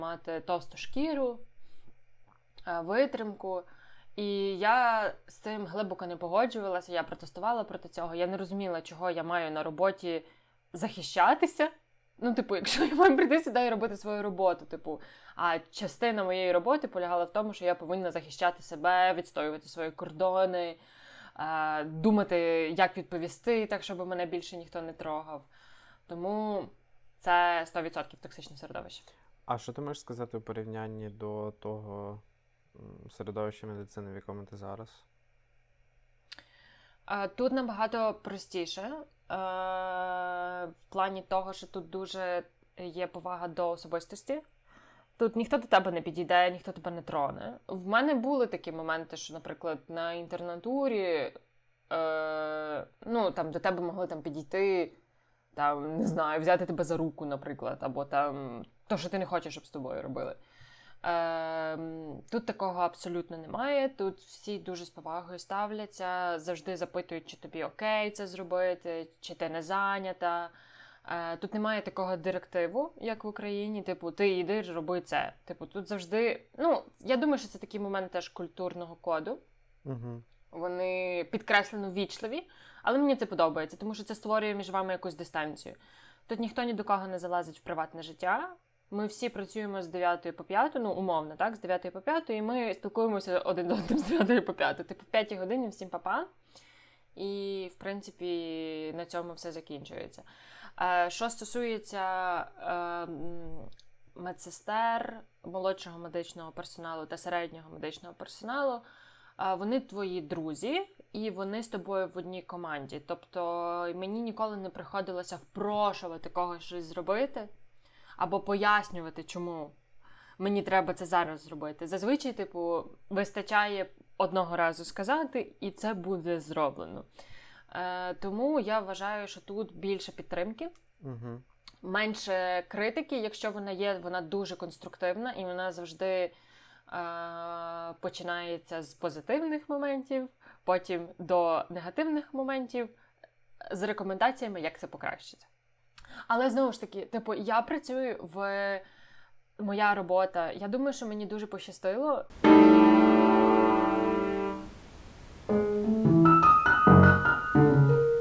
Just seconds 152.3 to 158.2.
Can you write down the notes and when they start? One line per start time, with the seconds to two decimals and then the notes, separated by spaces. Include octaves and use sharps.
152.44 A2 G3 A3 D#4 F#4 A4
155.49 G#3
155.84 A3
156.05 E3
156.25 E6
156.43 D#6
156.66 F#6
156.87 F#1
157.03 F#6
157.25 F6
157.55 D3
157.70 C#3
157.89 A#4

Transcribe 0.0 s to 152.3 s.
мати товсту шкіру, е, витримку. І я з цим глибоко не погоджувалася. Я протестувала проти цього. Я не розуміла, чого я маю на роботі захищатися. Ну, типу, якщо я маю прийти сюди і робити свою роботу, типу, а частина моєї роботи полягала в тому, що я повинна захищати себе, відстоювати свої кордони, думати, як відповісти, так, щоб мене більше ніхто не трогав. Тому це 100% токсичне середовище. А що ти можеш сказати у порівнянні до того середовища медицини, в якому ти зараз? Тут набагато простіше. Е, в плані того, що тут дуже є повага до особистості. Тут ніхто до тебе не підійде, ніхто тебе не троне. В мене були такі моменти, що, наприклад, на інтернатурі е, ну, там, до тебе могли там підійти, там, не знаю, взяти тебе за руку, наприклад, або там то, що ти не хочеш, щоб з тобою робили. Ем, тут такого абсолютно немає. Тут всі дуже з повагою ставляться, завжди запитують, чи тобі окей це зробити, чи ти не зайнята. Е, тут немає такого директиву, як в Україні. Типу, ти йди, роби це. Типу, тут завжди. Ну, я думаю, що це такий момент теж культурного коду. Угу. Вони підкреслено вічливі, але мені це подобається, тому що це створює між вами якусь дистанцію. Тут ніхто ні до кого не залазить в приватне життя. Ми всі працюємо з 9 по 5, ну умовно, так, з 9 по 5, і ми спілкуємося один до одним з 9 по 5. Типу в 5 годині всім папа. І, в принципі, на цьому все закінчується. Е, що стосується е, медсестер, молодшого медичного персоналу та середнього медичного персоналу, е, вони твої друзі, і вони з тобою в одній команді. Тобто мені ніколи не приходилося впрошувати когось щось зробити або пояснювати, чому мені треба це зараз зробити. Зазвичай, типу, вистачає одного разу сказати, і це буде зроблено. Е, Тому я вважаю, що тут більше підтримки. Угу. Менше критики, якщо вона є, вона дуже конструктивна і вона завжди е, починається з позитивних моментів, потім до негативних моментів, з рекомендаціями, як це покращиться. Але знову ж таки, типу, я працюю в. Моя робота. Я думаю, що мені дуже пощастило,